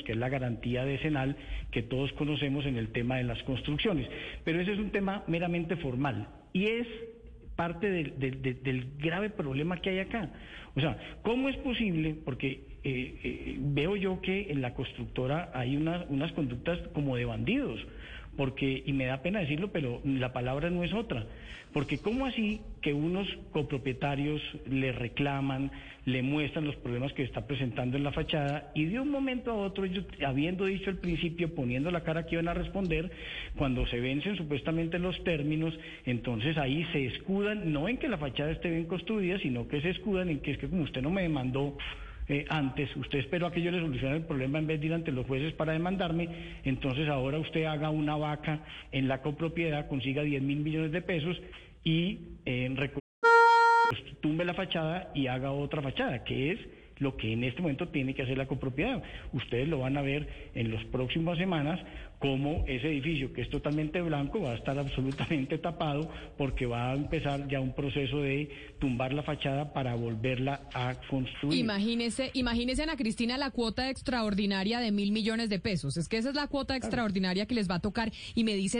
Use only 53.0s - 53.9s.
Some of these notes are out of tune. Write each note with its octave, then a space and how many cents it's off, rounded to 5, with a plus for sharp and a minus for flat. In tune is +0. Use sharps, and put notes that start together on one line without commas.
A#4 -10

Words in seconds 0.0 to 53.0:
que es la garantía decenal que todos conocemos en el tema de las construcciones. Pero ese es un tema meramente formal y es parte del, del- grave problema que hay acá. O sea, ¿cómo es posible? Porque eh, eh, veo yo que en la constructora hay una- unas conductas como de bandidos, porque, y me da pena decirlo, pero la palabra no es otra, porque ¿cómo así que unos copropietarios le reclaman, le muestran los problemas que está presentando en la fachada y de un momento a otro, ellos, habiendo dicho al principio, poniendo la cara que iban a responder, cuando se vencen supuestamente los términos, entonces ahí se escudan, no en que la fachada esté bien construida, sino que se escudan en que es que como usted no me demandó eh, antes, usted esperó a que yo le solucione el problema en vez de ir ante los jueces para demandarme, entonces ahora usted haga una vaca en la copropiedad, consiga 10 mil millones de pesos y eh,